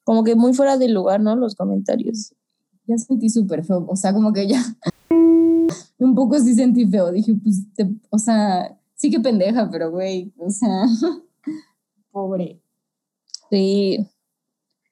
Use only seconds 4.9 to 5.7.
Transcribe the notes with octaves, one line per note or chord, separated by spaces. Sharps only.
E4